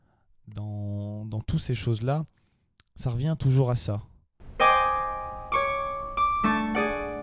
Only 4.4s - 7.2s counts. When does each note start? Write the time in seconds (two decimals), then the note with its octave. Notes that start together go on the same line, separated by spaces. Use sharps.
4.60 C5 D#5 G5 G#5 D6
5.52 C#5 C#6 D6
6.17 D6
6.44 A3 D4 A5 C#6
6.75 G#4 D5 F#5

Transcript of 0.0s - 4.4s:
dans, dans toutes ces choses-là, ça revient toujours à ça.